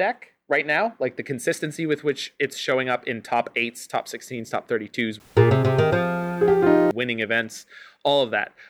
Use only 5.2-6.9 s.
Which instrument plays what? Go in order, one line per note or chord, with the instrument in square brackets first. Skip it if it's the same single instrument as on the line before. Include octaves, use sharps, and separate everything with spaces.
[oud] A#2 [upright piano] G#4
[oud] C3
C3
D#3
F3
[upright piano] G#4
G4
F4
D#4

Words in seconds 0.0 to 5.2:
deck right now. Like the consistency with which it's showing up in top eights, top 16s, top 32s,